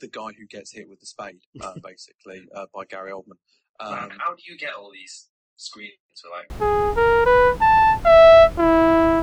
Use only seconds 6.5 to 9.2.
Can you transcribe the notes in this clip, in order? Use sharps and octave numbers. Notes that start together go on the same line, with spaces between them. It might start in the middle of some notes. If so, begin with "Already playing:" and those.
G#4
A#4
B4
A5
E5
E4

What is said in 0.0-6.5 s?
the guy who gets hit with the spade, uh, basically uh, by Gary Oldman. man, Um, how do you get all these screens for like